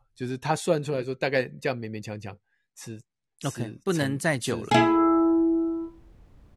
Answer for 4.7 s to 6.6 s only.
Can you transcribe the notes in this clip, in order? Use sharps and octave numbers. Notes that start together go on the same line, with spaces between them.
E4 G#4